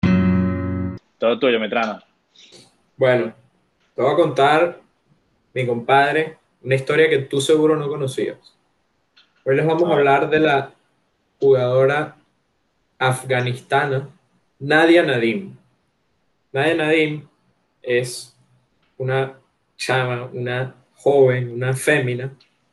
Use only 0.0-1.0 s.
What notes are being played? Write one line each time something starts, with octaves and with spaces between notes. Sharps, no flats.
F#2 A#2 F#3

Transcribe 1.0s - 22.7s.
Todo tuyo, Mitrano. Bueno, te voy a contar, mi compadre, una historia que tú seguro no conocías. Hoy les vamos a hablar de la jugadora afganistana Nadia Nadim. Nadia Nadim es una chama, una joven, una fémina